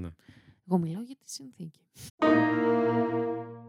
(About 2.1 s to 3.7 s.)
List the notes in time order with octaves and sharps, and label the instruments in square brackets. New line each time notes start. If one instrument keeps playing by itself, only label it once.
[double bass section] A#2 A#3 [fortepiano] D#4 [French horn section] E4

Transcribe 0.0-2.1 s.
Ναι. Εγώ μιλάω για τη συνθήκη.